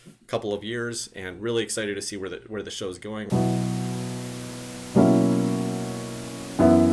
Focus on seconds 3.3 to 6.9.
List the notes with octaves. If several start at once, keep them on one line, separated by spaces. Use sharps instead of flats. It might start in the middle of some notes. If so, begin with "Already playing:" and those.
B2 F#3 B3 E4
B2 F#3 A#3 C#4 E4
F#2 E3 B3 E4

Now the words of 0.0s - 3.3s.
couple of years and really excited to see where the where the show's going.